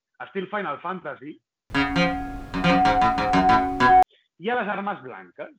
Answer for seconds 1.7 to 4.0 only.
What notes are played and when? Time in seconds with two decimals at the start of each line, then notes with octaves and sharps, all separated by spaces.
1.74 C#3
1.96 F3
2.54 F#2
2.64 F3
2.70 F#2
2.85 G#2
3.01 A2
3.18 G#2
3.33 F#2
3.49 A2
3.80 B2